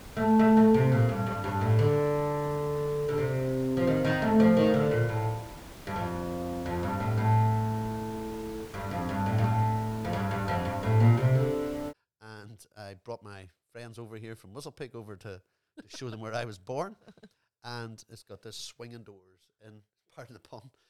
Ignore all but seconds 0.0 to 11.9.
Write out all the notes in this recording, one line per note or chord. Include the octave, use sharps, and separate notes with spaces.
A3
A3
A3
C3
A#2
G2
G2
G2
A2
D3
D3
C3
F3
D#3
D#3
A3
F3
D#3
D3
A#2
A2
G2
F2
F2
G2
A2
A2
G2
F2
G2
A2
G2
A2
F2
G2
G2
F2
G2
A2
A#2
C3
D3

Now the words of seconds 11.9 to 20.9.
and I brought my friends over here from Whistlepig over to, to show them where I was born, and it's got this swinging doors in part of the pun,